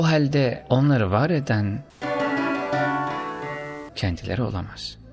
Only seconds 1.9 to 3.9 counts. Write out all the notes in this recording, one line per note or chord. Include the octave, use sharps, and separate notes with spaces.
B2 B3 D4
A3 C#4
G3 C#4 E4
B3 D4
C#3 D4 F#4
E3 A3
D3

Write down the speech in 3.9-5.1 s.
kendileri olamaz.